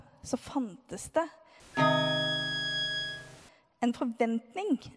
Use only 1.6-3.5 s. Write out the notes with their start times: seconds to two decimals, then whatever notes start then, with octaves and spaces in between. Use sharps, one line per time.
1.77 C3 D#3 D#5 G#6